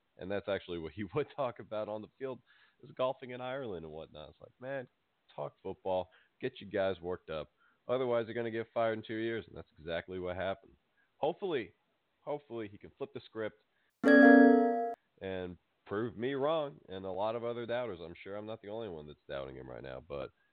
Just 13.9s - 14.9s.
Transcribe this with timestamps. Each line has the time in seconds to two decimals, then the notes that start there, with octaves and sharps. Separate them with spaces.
14.04 B3 C#4 A4 D5 G#6
14.23 A#4 F5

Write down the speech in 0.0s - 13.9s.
And that's actually what he would talk about on the field is golfing in Ireland and whatnot. It's like, man, talk football, get you guys worked up. Otherwise, you're going to get fired in two years, and that's exactly what happened. Hopefully, hopefully he can flip the script